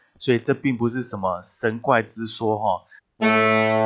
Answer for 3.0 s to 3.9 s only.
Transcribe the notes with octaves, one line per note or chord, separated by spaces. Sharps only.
A2 A3